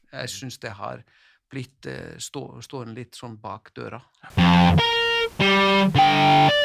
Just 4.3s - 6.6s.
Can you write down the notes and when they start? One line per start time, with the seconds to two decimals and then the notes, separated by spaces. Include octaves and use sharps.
4.38 F2
4.79 A#4 A#5
5.41 G3
5.96 D3 G5
6.48 D5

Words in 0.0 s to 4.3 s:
Jeg syns det har blitt eh, stå, stående litt sånn bak døra.